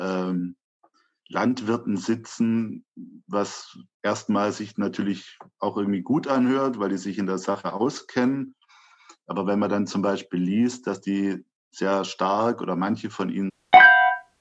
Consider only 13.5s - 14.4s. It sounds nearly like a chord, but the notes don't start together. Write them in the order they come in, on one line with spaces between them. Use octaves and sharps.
F#5 B5 G6 F5